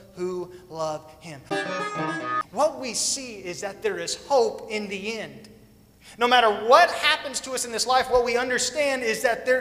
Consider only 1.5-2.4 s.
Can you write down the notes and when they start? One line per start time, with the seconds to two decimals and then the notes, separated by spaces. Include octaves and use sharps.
1.51 D4 E4 G4
1.65 F#3 B3 D4
1.79 G#4
1.95 E2 D#3
2.07 E4
2.20 B2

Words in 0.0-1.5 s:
who love him.